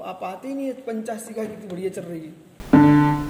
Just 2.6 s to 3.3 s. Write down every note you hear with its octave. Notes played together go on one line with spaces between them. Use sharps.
D3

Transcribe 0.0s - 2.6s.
आप आते ही नहीं है पंचास्तिका कितनी बढ़िया चल रही है।